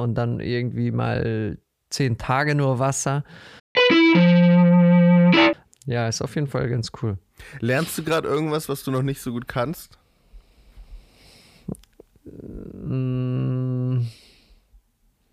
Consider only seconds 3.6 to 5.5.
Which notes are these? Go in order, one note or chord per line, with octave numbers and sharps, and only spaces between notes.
B4
E4
F3
E4 D5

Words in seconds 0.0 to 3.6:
und dann irgendwie mal zehn Tage nur Wasser.